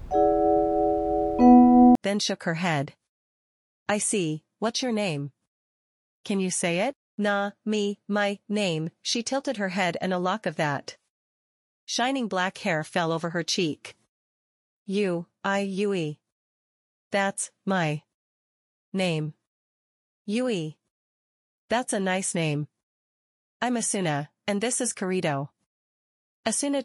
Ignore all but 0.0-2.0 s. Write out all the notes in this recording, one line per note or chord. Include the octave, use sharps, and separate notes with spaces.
E4 G#4 D5 F#5
B3 E4 B4 F#5